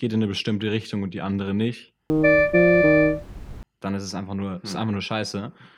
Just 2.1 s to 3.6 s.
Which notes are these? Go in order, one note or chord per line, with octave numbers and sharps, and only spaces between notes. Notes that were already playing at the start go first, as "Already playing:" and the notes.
Already playing: D#3
D5
F3 D5
D#3